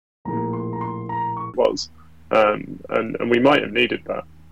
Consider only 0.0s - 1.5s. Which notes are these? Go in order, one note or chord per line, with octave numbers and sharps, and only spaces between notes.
A#1 A2 F3 A#3 A#5
C6
A#5
C6
A#5
C#6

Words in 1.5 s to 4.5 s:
was, um, and and we might have needed that.